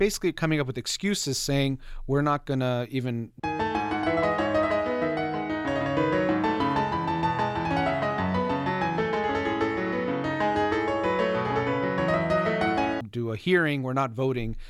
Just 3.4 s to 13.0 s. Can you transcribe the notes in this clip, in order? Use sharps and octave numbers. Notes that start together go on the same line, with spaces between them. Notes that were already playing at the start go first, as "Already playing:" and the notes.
D#3 G#5
A3 A5
G#2 G#5
G#2 F#5
F#5
E3 E5
E5
G#3 D#5
G#2 C#5
D#4 D#5
E5
G#3 D#5
B3
D#3 E5
D#3 F#5
G#3
D#4
C#3 C#5
D#5
C#3
C#5
D#3 B4
F#3 C#5
G#2
A3 A5
C#3 B5
G#3 A5
E2 B5
E2 A5
B2 A5
G#3 A5
E2 A5
G#5
C#4
F#5
C#3 E5
G#3 D#5
F#2 A5
B3 B5
C#3 A5
F#3 A5
E2 G#5
A3 A4
G#3 A4
G#4
C#4
A4
A2 G#4
A2 A4
F#3
B3
C#3
D#4
G#3 G#4
D#4 G#4
A2 A4
A2 C#5
F#3 B4
A3 C#5
B2
C#4 G#4
A4
C#3 B4
F#3
E2 C#5
D#5
E2 E5
F#3 D#5
A3 E5
A2 F#5
C#4 G#5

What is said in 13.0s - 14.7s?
do a hearing, we're not voting.